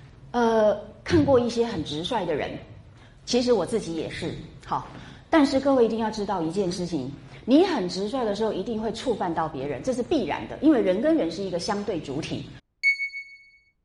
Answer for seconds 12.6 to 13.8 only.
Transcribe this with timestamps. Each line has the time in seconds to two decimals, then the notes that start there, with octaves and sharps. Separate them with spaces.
12.83 C#7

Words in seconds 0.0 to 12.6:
呃，看过一些很直率的人，其实我自己也是好。但是各位一定要知道一件事情：你很直率的时候，一定会触犯到别人，这是必然的，因为人跟人是一个相对主体。